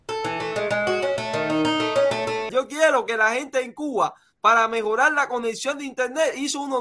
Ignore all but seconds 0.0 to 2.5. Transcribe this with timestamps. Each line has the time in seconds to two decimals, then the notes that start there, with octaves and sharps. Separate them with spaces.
0.09 A4
0.24 E3
0.40 A3
0.56 G#3
0.71 G#3
0.87 F#4
1.02 C#4
1.18 A3
1.33 D#3
1.50 D#4
1.65 D#4
1.80 A3
1.96 C#4
2.11 A3
2.27 A3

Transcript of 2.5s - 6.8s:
Yo quiero que la gente en Cuba para mejorar la conexión de internet, hizo uno